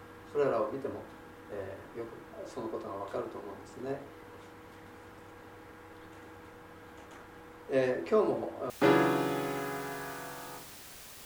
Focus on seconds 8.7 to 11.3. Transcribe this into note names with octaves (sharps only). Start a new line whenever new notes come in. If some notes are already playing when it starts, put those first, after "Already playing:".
C#3 E3 F#3 D4 F4 G#4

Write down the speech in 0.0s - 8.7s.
それらを見ても、えー、よくそのことが分かると思うんですね。えー、今日も